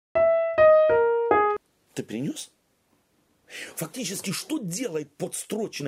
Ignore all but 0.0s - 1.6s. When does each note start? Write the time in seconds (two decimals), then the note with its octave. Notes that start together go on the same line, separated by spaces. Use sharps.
0.15 E5
0.58 D#5
0.89 A#4
1.31 G#4